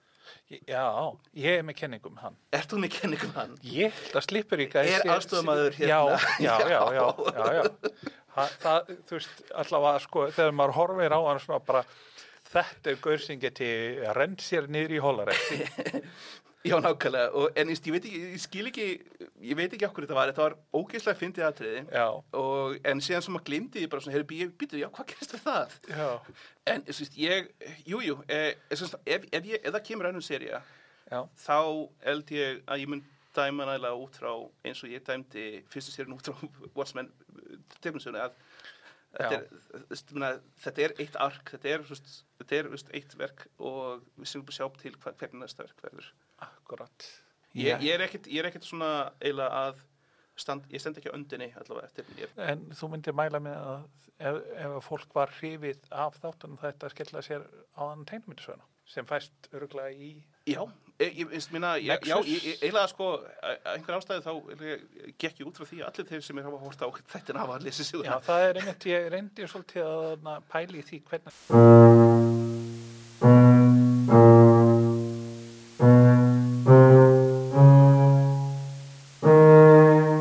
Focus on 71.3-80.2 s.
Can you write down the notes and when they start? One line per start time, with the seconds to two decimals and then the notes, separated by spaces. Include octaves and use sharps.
71.50 A#2
73.22 B2
74.08 A#2
75.80 B2
76.67 C3
77.52 C#3
79.24 D#3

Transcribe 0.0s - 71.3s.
já, ég er með kenningum hann. Ert þú með kenningum hann? Ég held að slipper í gæði. Er aðstofamaður hérna? Já, já, já, já, já, já. Ha, það, þú veist, allavega, sko, þegar maður horfir á hann svona bara, þetta er gaur sem geti rend sér niður í hólarætti. Já, nákvæmlega, og, en ég, ég veit ekki, ég skil ekki, ég veit ekki okkur þetta var, þetta var ógeðslega fyndið og, en síðan sem maður glimti því bara svona, heyrðu, ég býtu, já, hvað gerist við það? já, En, þú veist, ég, jú, jú, eh, ef, ef, ef, ég, ef það kemur önnum serja, já, þá held ég að ég mun dæma nægilega út frá eins og ég dæmdi fyrstu serjun út frá Watchmen tefninsögnu að þetta er, er eitt ark, þetta er, er eitt verk og við sem bara sjá til hvernig næsta verk verður. Akkurat. Ég, ég er er ekkit svona eiginlega að stand, ég stend ekki á öndinni allavega eftir ég, En þú myndir mæla með að ef, ef fólk var hrifið af þáttunum þetta skella sér á þann tegnmyndisöguna sem fæst öruglega í Já, ég, ég, ég minna, já, Nexus? já, ég, ég, eiginlega sko, að að einhver ástæði þá gekk ég út frá því að allir þeir sem er hafa hórt á þetta hafa að lesa sig Já, það er einmitt, ég reyndi svolítið að na, pæli því hvernig